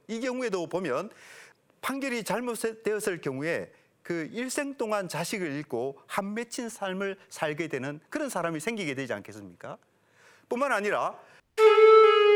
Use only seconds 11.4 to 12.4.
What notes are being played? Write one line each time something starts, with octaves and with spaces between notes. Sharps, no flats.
A4
G#4
A4
G#4